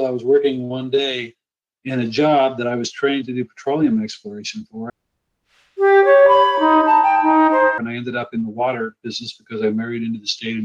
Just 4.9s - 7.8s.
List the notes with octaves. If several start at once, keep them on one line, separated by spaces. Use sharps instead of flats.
G4
C#5
B5
D#4
A5
G5
D#4
C5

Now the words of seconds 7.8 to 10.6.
And I ended up in the water business because I married into the state of